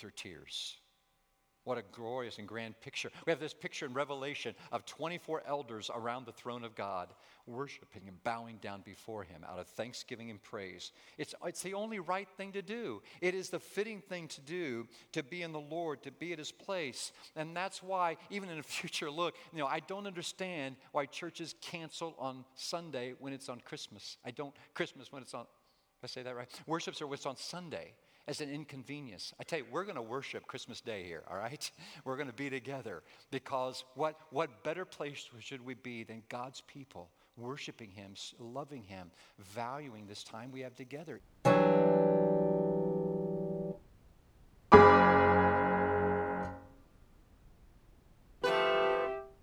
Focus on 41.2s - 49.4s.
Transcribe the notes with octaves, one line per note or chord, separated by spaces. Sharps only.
E3 F#3 G3 D4
F#1 G#4 B5 D6
F3 A3 G4 B4 E5